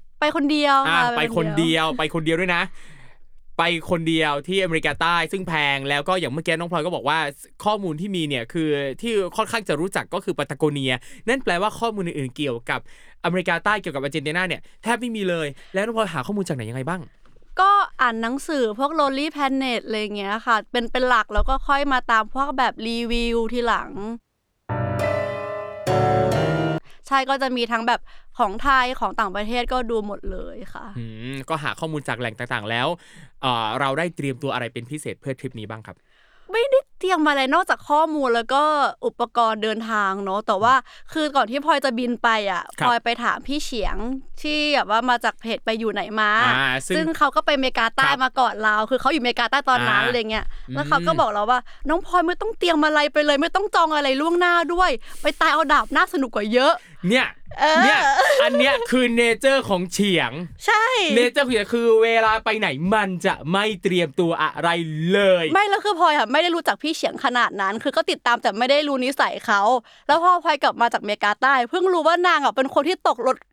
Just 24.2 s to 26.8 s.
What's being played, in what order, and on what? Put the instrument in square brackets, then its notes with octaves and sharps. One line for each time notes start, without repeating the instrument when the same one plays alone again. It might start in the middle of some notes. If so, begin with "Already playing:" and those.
[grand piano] B1 G2
[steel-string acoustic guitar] G#3 [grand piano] D5 E5 B6
[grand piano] C#2 A2 D5 [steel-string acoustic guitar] F#3
[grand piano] D#3 G4 F5 [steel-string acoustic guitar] E3